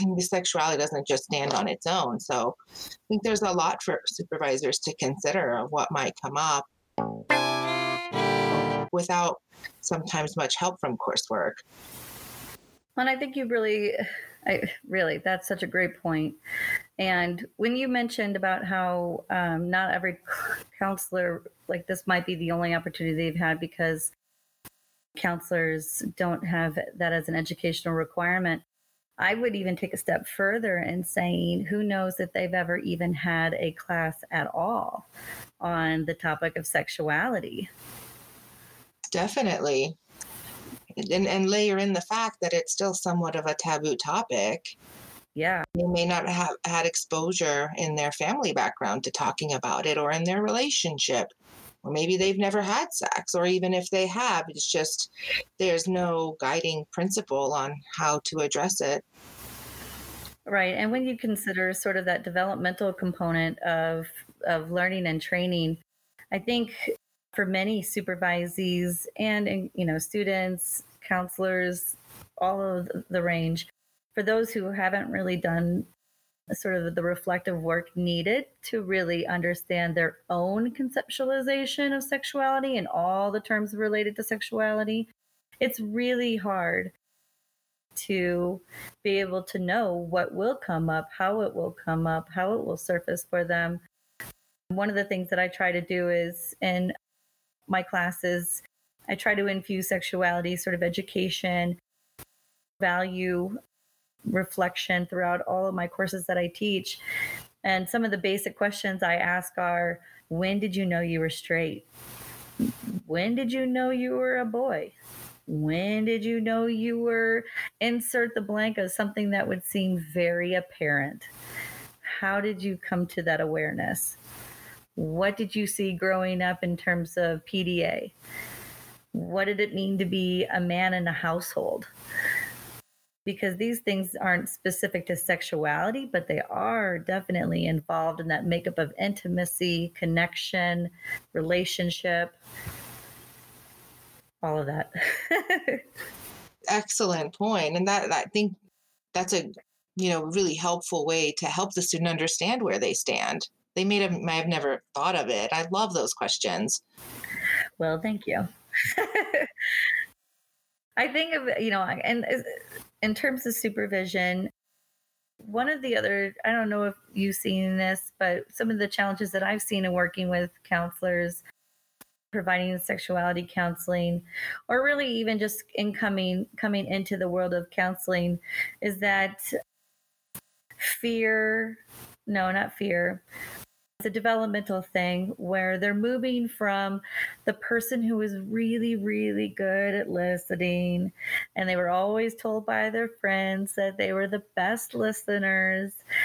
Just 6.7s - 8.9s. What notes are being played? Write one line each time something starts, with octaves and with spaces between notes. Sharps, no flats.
A1
C3 D4 E4 C5 G#5 A5 D6
F4
A#2 D3 G3 E4 G4
D#2